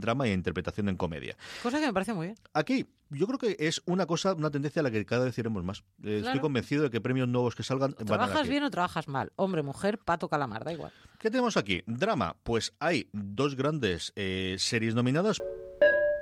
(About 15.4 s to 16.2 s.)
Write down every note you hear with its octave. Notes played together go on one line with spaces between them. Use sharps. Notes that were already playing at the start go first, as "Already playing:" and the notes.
Already playing: F#4 A4 C#5
D5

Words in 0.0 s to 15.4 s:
drama e interpretación en comedia. Cosa que me parece muy bien. Aquí, yo creo que es una cosa, una tendencia a la que cada vez iremos más. Eh, estoy convencido de que premios nuevos que salgan. ¿Trabajas bien o trabajas mal? Hombre, mujer, pato, calamar, da igual. ¿Qué tenemos aquí? Drama. Pues hay dos grandes eh, series nominadas.